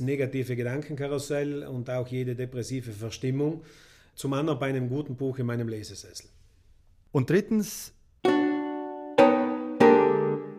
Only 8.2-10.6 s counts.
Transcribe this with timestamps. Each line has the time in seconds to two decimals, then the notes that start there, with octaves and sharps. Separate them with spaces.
8.25 D4 F#4
9.18 B3 D#4 B4 C#5 G5 A5
9.80 D3 G#3 A#3 D4 G4 A#4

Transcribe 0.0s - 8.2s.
negative Gedankenkarussell und auch jede depressive Verstimmung. Zum anderen bei einem guten Buch in meinem Lesesessel. Und drittens,